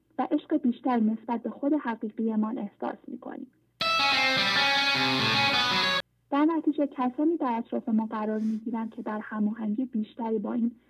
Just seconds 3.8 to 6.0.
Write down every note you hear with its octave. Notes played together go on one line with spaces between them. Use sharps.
E5
C#4
C4
G3
C#4
C#4
C3
A2
C#4
B3
F#3
C#5